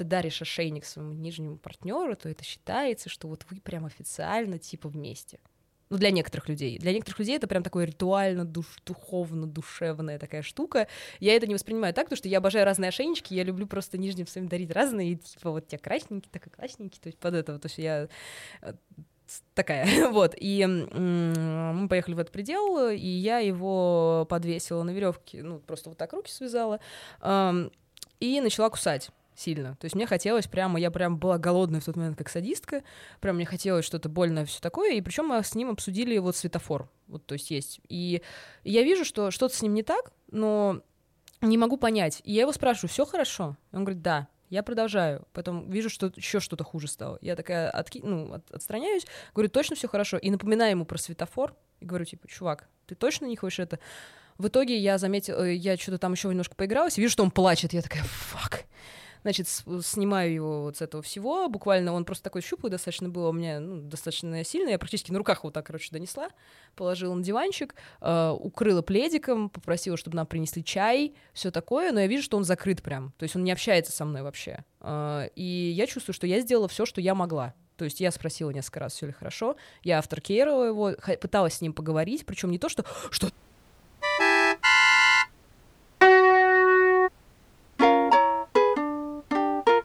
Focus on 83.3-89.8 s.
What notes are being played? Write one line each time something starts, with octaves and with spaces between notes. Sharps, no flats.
D5 B5
E4 G4 E5 G#5 A5
A5 B5 C6 F6 F#6
F#4
C#4 F4 A#4 F5
E4 C#5 A#5
G#4 B4
D4
D4 G4
F4 A#4